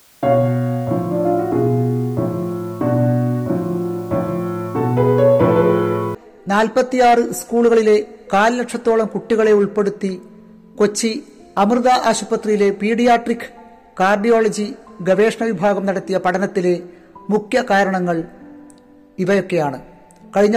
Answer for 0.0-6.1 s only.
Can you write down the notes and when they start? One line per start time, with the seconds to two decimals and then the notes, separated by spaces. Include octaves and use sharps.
0.23 B2 C#5 F5
0.87 A2 F3
1.11 D4
1.25 F4
1.39 F#4
1.52 B2 F4 G#4
2.17 A2 F3
2.81 B2 D4 F#4
3.46 A2 F3
4.11 A2 F3
4.75 B2 F#4 A4
4.97 G#4 B4
5.18 A4 C#5
5.39 A2 F3 B4
5.48 A4
5.56 G#4 B4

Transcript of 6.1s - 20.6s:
നാൽപ്പത്തിയാറ് സ്കൂളുകളിലെ കാൽ ലക്ഷത്തോളം കുട്ടികളെ ഉൾപ്പെടുത്തി കൊച്ചി അമൃത ആശുപത്രിയിലെ പീഡിയാട്രിക് കാർഡിയോളജി ഗവേഷണ വിഭാഗം നടത്തിയ പഠനത്തിലെ മുഖ്യ കാരണങ്ങൾ ഇവയൊക്കെയാണ്. കഴിഞ്ഞ